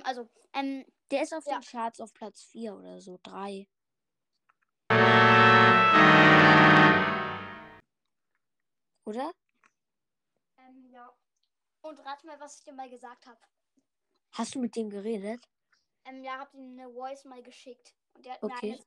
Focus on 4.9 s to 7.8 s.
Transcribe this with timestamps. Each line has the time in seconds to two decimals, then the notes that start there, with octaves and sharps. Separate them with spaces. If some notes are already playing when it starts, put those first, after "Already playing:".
Already playing: A#2 F#3 A3
5.05 E5
5.92 G2 D#3 F#3 A3 D#5
6.22 D5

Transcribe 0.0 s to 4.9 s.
also, ähm, Der ist auf Ja. den Charts auf Platz 4 oder so. 3.